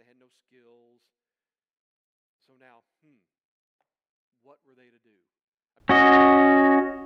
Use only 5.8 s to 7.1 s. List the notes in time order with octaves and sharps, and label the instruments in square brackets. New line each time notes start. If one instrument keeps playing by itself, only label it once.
[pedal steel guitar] C#4 F#4 D#5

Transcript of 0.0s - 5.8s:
had no skills. So now, hmm, what were they to do? I